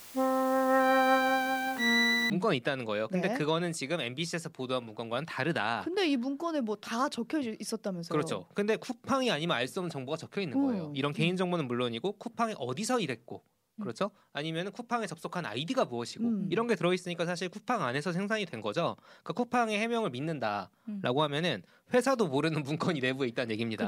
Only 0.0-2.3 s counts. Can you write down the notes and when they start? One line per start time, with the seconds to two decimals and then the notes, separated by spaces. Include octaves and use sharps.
0.15 C4
0.82 G5
1.78 A#3 B6